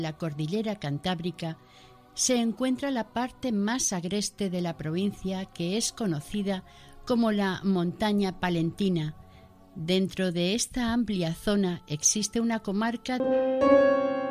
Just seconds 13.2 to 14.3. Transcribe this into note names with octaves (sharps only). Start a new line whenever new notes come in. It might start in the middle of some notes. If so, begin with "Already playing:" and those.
Already playing: C4 C5
C#4 C#5